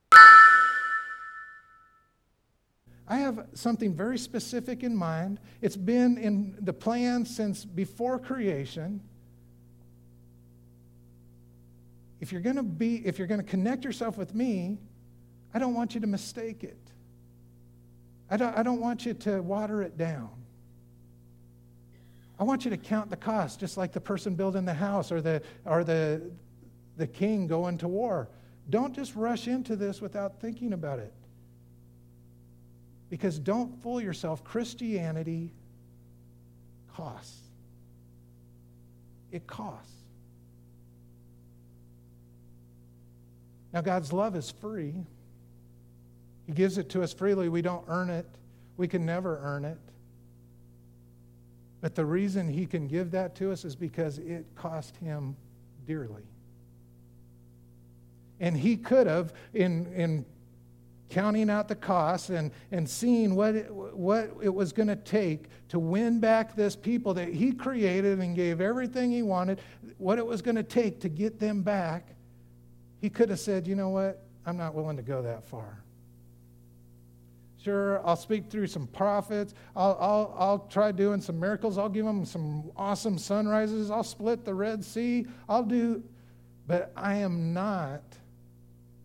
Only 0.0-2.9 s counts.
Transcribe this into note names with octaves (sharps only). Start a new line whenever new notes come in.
E6 F#6 A6